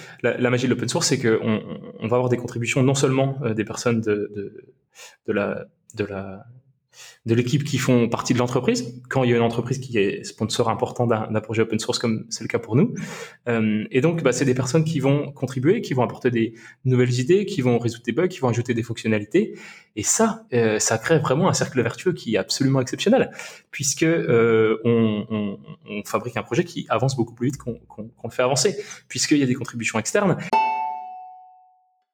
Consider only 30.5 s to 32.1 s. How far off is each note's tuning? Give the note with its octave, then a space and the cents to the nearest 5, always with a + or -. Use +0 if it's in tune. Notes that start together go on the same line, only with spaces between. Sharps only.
F#5 +0 A5 +0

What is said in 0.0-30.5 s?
la, la magie de l'open source, c'est qu'on on va avoir des contributions non seulement euh, des personnes de, de, de, la, de la de l'équipe qui font partie de l'entreprise, quand il y a une entreprise qui est sponsor important d'un projet open source comme c'est le cas pour nous. Euh, et donc, bah, c'est des personnes qui vont contribuer, qui vont apporter des nouvelles idées, qui vont résoudre des bugs, qui vont ajouter des fonctionnalités. Et ça, euh, ça crée vraiment un cercle vertueux qui est absolument exceptionnel, puisque euh, on, on, on, fabrique un projet qui avance beaucoup plus vite qu'on qu le fait avancer, puisqu'il y a des contributions externes.